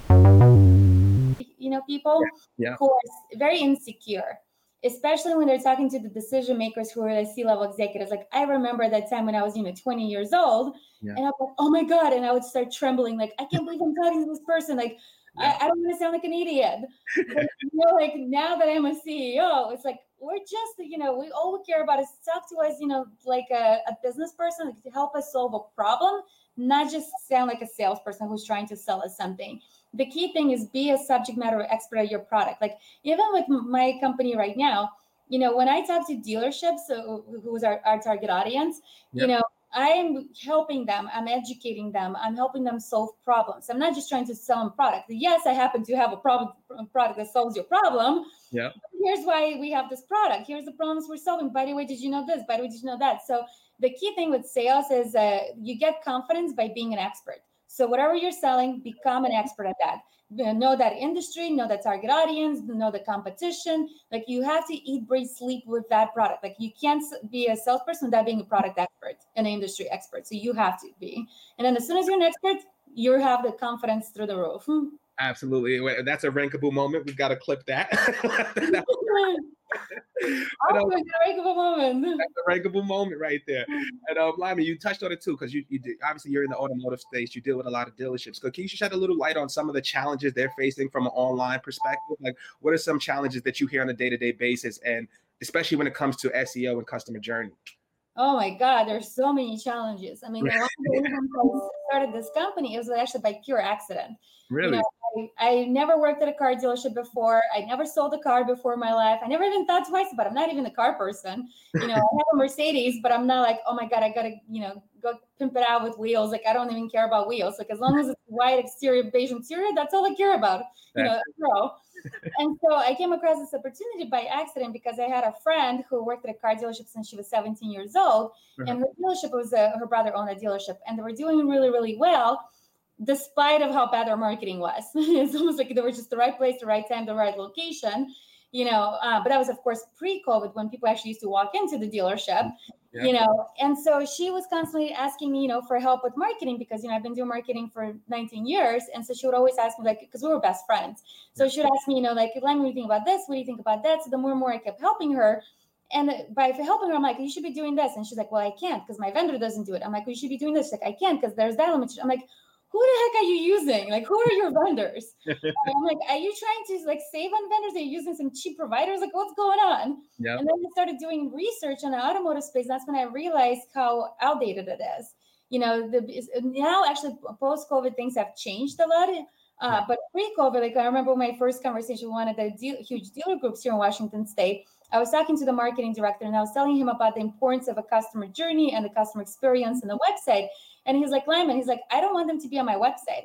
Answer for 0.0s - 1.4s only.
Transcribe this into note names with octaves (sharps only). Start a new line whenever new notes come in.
F#2
G2
B2
G2
F#2
G2
F#2
G2
C3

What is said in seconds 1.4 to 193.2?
you know, people yeah, yeah. who are very insecure especially when they're talking to the decision makers who are the C-level executives. Like I remember that time when I was, you know, 20 years old, yeah. and I'm like, oh my God. And I would start trembling, like, I can't believe I'm talking to this person. Like, yeah. I, I, don't want to sound like an idiot. but, you know, like now that I'm a CEO, it's like we're just, you know, we all we care about is talk to us, you know, like a, a business person like, to help us solve a problem, not just sound like a salesperson who's trying to sell us something the key thing is be a subject matter expert at your product. Like even with my company right now, you know, when I talk to dealerships, so who's our, our target audience, yep. you know, I'm helping them, I'm educating them, I'm helping them solve problems. I'm not just trying to sell them product. Yes, I happen to have a problem product that solves your problem. Yeah. here's why we have this product. Here's the problems we're solving. By the way, did you know this? By the way, did you know that? So the key thing with sales is uh, you get confidence by being an expert. So whatever you're selling, become an expert at that. Know that industry, know that target audience, know the competition. Like you have to eat, breathe, sleep with that product. Like you can't be a salesperson without being a product expert, an industry expert. So you have to be. And then as soon as you're an expert, you have the confidence through the roof. Hmm. Absolutely. That's a rankable moment. We've got to clip that. oh, um, moment. That's a rankable moment right there. And um, Lyman, you touched on it too, because you, you did, obviously you're in the automotive space. You deal with a lot of dealerships. So can you shed a little light on some of the challenges they're facing from an online perspective? Like, what are some challenges that you hear on a day to day basis, and especially when it comes to SEO and customer journey? Oh my God, there's so many challenges. I mean, when I started this company, it was actually by pure accident. Really? You know, I, I, never worked at a car dealership before. I never sold a car before in my life. I never even thought twice about it. I'm not even a car person. You know, I have a Mercedes, but I'm not like, oh my God, I gotta, you know, go pimp it out with wheels. Like I don't even care about wheels. Like as long as it's white exterior, beige interior, that's all I care about. You know, pro. and so I came across this opportunity by accident because I had a friend who worked at a car dealership since she was 17 years old, uh-huh. and her dealership was a, her brother owned a dealership, and they were doing really, really well despite of how bad our marketing was. it's almost like they were just the right place, the right time, the right location you know uh, but that was of course pre-covid when people actually used to walk into the dealership yeah. you know and so she was constantly asking me you know for help with marketing because you know i've been doing marketing for 19 years and so she would always ask me like because we were best friends so she would ask me you know like let me think about this what do you think about that so the more and more i kept helping her and by helping her, I'm like, you should be doing this. And she's like, well, I can't because my vendor doesn't do it. I'm like, well, you should be doing this. She's like, I can't because there's that limit. I'm like, who the heck are you using? Like, who are your vendors? I'm like, are you trying to like save on vendors? Are you using some cheap providers? Like, what's going on? Yep. And then I started doing research on the automotive space. That's when I realized how outdated it is. You know, the now actually post COVID things have changed a lot. Uh, but pre-COVID, like I remember my first conversation with one of the huge dealer groups here in Washington State. I was talking to the marketing director and I was telling him about the importance of a customer journey and the customer experience and the website. And he's like, Lyman, he's like, I don't want them to be on my website.